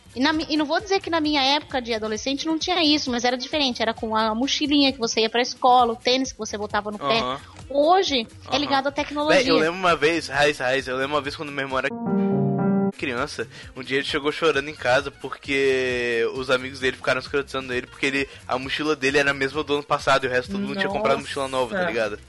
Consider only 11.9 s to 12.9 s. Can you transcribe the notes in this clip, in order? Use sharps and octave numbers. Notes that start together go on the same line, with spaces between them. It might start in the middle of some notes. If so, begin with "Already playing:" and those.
Already playing: A#3
G3
C#3
G3